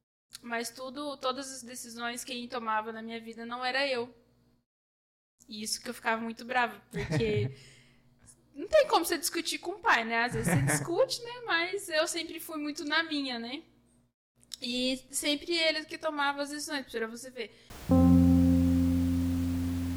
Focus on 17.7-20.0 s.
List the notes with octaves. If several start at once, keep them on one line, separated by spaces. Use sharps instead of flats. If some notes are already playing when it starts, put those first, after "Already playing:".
F2 C4